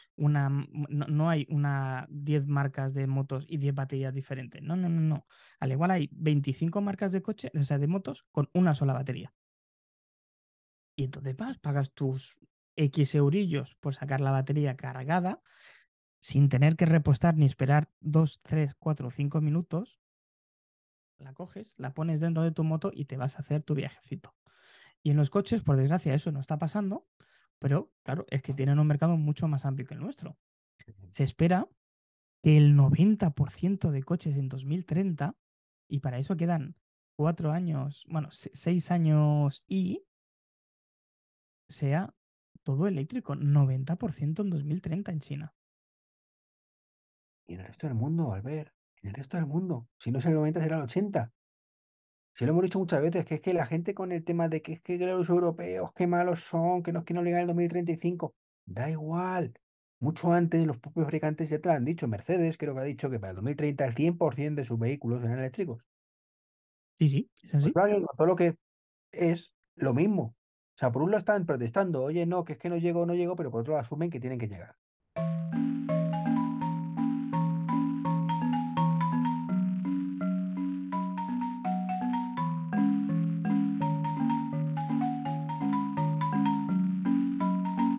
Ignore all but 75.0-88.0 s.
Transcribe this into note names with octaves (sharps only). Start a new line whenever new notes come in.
E3 E5
A#3 C#4
E3 D#5
G#5
A#3 C#4
B5
E3 A#5
A#3 C#4
E3 A#5
A#3 C#4 B5
E3 A#5
A#5
B3
G#5
E3 A#5
B5
B3
A#5
F#3
C#4
F#3
C#4
F#3 B5
A#5
B3
A#5
F#3 F#5
F#5
B3
A#5
E3 B5
G#3 C#4
E3
G#3 C#4
D#3 A#5
A#5
A#3 C#4
A#5
D#3
G#5
A#3 C#4
F#5
D#3 G#5
A#5
G#3 C#4
B5
D#3 A#5
B5
G#3 C#4
A#5
F#3
A#3 C#4
F#3 B5
A#5
A#3 C#4 A#5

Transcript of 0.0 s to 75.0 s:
una, no, no hay una 10 marcas de motos y 10 baterías diferentes. No, no, no, no. Al igual hay 25 marcas de coche, o sea, de motos con una sola batería. Y entonces vas, pagas tus X eurillos por sacar la batería cargada sin tener que repostar ni esperar 2, 3, 4 o 5 minutos la coges, la pones dentro de tu moto y te vas a hacer tu viajecito. Y en los coches, por desgracia, eso no está pasando, pero claro, es que tienen un mercado mucho más amplio que el nuestro. Se espera que el 90% de coches en 2030, y para eso quedan cuatro años, bueno, se- seis años y sea todo eléctrico, 90% en 2030 en China. Y en el resto del mundo, Albert, en el resto del mundo. Si no es el 90, será el 80. Si lo hemos dicho muchas veces, que es que la gente con el tema de que es que los europeos, qué malos son, que no es que no llegan al 2035, da igual. Mucho antes los propios fabricantes ya te lo han dicho. Mercedes creo que ha dicho que para el 2030 el 100% de sus vehículos serán eléctricos. Sí, sí, es Pues así. Con todo lo que es lo mismo. O sea, por un lado están protestando, oye, no, que es que no llego, no llego, pero por otro lado asumen que tienen que llegar.